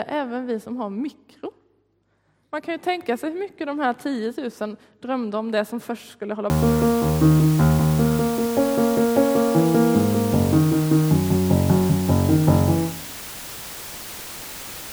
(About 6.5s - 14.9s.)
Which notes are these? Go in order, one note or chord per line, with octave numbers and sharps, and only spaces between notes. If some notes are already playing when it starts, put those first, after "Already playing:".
Already playing: D#2
A#3
A#3
D#2
D#3
D#3
D#2
D#2
A#3
A#3
A#3
C#4
A#3
A#3
C#4
A#3
E3
A#3
G#2
A#3
F#1
D#3
D#3
D#3
F#2
F#2
F#1
F#2
F#2
F#1
D#3
F#1
E3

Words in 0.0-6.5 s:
även vi som har mikro. Man kan ju tänka sig hur mycket de här 10 000 drömde om det som först skulle hålla